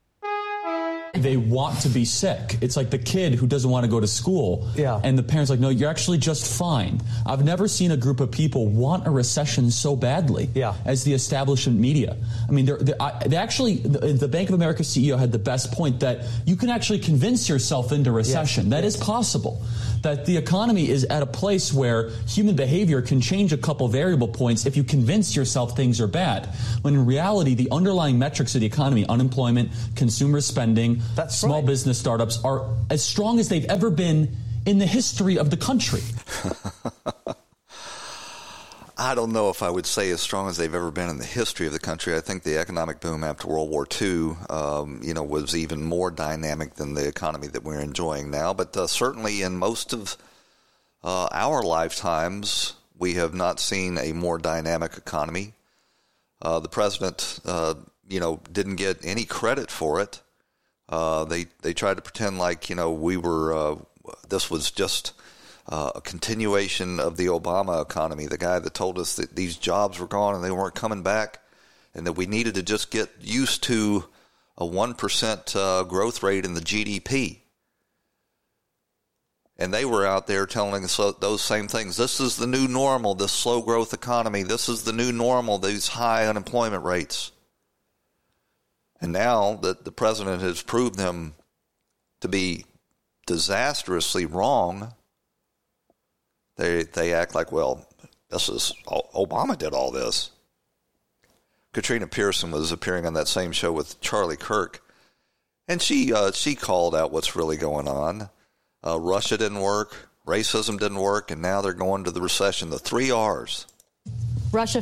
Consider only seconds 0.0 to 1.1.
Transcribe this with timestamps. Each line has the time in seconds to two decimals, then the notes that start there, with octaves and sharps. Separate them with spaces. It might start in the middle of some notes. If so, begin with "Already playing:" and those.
0.23 G#4
0.65 E4